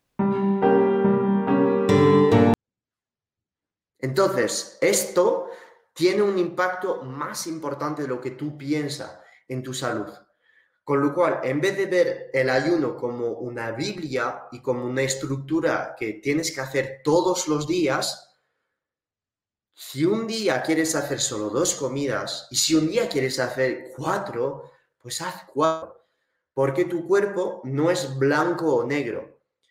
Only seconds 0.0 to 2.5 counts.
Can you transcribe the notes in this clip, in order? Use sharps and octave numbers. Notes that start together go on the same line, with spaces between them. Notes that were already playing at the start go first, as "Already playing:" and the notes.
G3
A#3 C#4 G4 A#4
G3
A#3 C#4 G4 A#4
D3 G3
A#2 D4 A4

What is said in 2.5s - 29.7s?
Entonces, esto tiene un impacto más importante de lo que tú piensas en tu salud. Con lo cual, en vez de ver el ayuno como una Biblia y como una estructura que tienes que hacer todos los días, si un día quieres hacer solo dos comidas y si un día quieres hacer cuatro, pues haz cuatro, porque tu cuerpo no es blanco o negro.